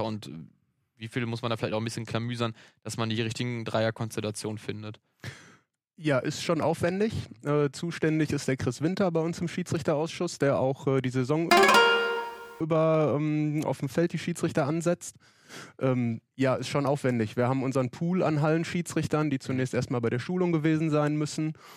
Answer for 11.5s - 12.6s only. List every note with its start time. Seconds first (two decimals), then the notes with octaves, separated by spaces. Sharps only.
11.51 F4
11.57 G4
11.63 C#5
11.68 C5
11.74 A#4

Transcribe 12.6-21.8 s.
über ähm, auf dem Feld die Schiedsrichter ansetzt. Ähm, ja, ist schon aufwendig. Wir haben unseren Pool an Hallenschiedsrichtern, die zunächst erstmal bei der Schulung gewesen sein müssen.